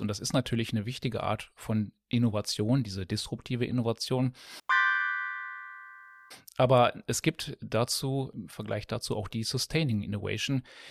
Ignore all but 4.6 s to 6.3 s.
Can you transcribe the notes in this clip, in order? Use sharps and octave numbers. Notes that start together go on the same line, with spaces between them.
C6 D6 F#6 G6 A6 B6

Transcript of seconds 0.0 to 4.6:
Und das ist natürlich eine wichtige Art von Innovation, diese disruptive Innovation.